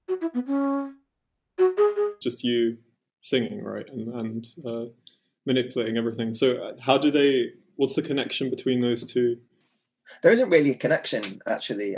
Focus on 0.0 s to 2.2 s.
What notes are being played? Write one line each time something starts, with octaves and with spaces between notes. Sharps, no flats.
F#4
E4
B3
C#4
F#4
G#4
G#4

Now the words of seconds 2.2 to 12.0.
just you singing right and and uh, manipulating everything. So uh, how do they? What's the connection between those two? There isn't really a connection actually.